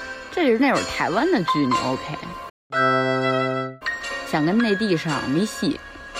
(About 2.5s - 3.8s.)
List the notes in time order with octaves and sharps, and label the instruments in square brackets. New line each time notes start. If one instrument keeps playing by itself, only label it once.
[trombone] C3 [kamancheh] E5 [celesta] E6 F#6 G6